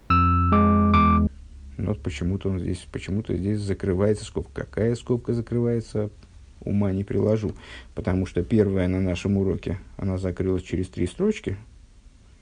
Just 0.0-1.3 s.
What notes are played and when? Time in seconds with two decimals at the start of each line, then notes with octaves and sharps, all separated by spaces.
0.10 F2 E6
0.52 G#3 D6
0.94 E2 D6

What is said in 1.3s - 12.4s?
Но вот почему-то он здесь, почему-то здесь закрывается скобка. Какая скобка закрывается, ума не приложу. Потому что первая на нашем уроке, она закрылась через три строчки.